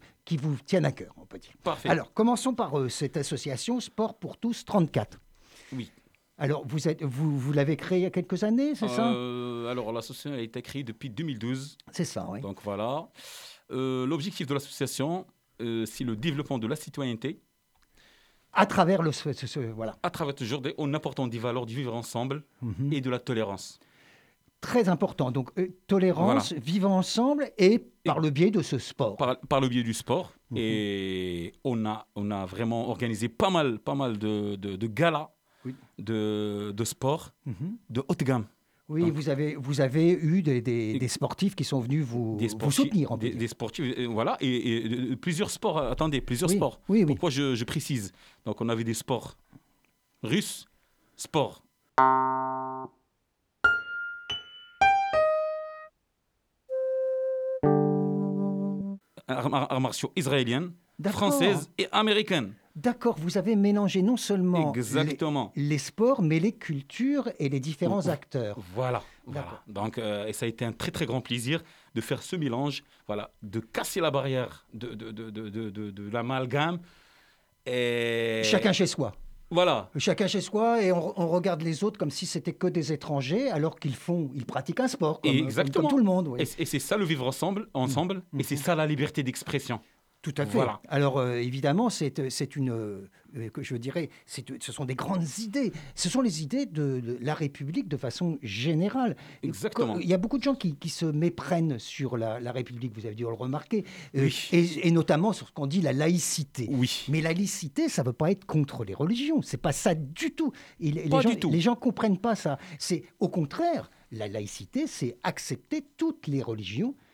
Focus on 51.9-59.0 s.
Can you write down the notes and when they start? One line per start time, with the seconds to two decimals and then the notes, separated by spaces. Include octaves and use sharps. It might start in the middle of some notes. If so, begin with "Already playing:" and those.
51.98 C3
53.64 F6
54.30 F#7
54.81 G5
55.13 D#5
56.70 C5
57.63 D3 G3 G4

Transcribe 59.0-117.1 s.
arts, arts- martiaux israéliennes, D'accord. françaises et américaines. D'accord, vous avez mélangé non seulement Exactement. Les, les sports, mais les cultures et les différents acteurs. Voilà. Voilà. Donc, euh, et ça a été un très très grand plaisir de faire ce mélange, voilà, de casser la barrière de, de, de, de, de, l'amalgame. Et Chacun chez soi. Voilà. Chacun chez soi et on, on regarde les autres comme si c'était que des étrangers alors qu'ils font, ils pratiquent un sport comme, exactement. comme tout le monde. oui. Et, et c'est ça le vivre ensemble, ensemble, et c'est ça la liberté d'expression. Tout à fait. Voilà. Alors euh, évidemment, c'est c'est une, euh, je dirais, c'est- ce sont des grandes idées. Ce sont les idées de, de la République de façon générale. Exactement. Il y a beaucoup de gens qui, qui se méprennent sur la, la République. Vous avez dû le remarquer, Euh, Oui. et, et notamment sur ce qu'on dit la laïcité. Oui. Mais la laïcité, ça ne veut pas être contre les religions. C'est pas ça du tout. Et les Pas gens, du tout. Les gens comprennent pas ça. C'est au contraire, la laïcité, c'est accepter toutes les religions